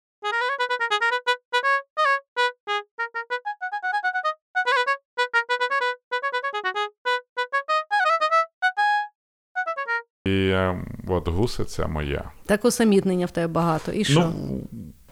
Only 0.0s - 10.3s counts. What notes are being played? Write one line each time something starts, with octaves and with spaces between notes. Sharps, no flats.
G#4
A#4
B4
C#5
B4
B4
A#4
G#4
A#4
B4
B4
B4
C#5
D#5
C#5
B4
G#4
A#4
A#4
B4
G#5
F#5
G#5
F#5
G#5
F#5
F#5
D#5
F#5
B4
C#5
B4
C#5
B4
A#4
B4
B4
C#5
B4
B4
C#5
B4
C#5
G#4
F#4
G#4
B4
B4
C#5
D#5
G#5
F#5
D#5
E5
D#5
E5
F#5
G#5
F#5
E5
C#5
A#4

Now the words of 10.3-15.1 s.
е, от гуси це моє. Так усамітнення в тебе багато. І що? Ну,